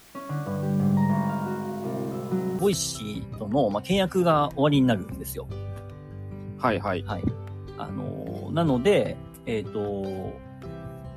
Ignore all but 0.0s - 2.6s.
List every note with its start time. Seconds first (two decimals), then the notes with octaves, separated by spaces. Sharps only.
0.15 C#4
0.29 D3
0.46 G2
0.62 G4
0.80 G#2
0.97 A#5
1.09 G#1
1.29 F5
1.45 F#4
1.83 C2
2.12 E6
2.31 F#3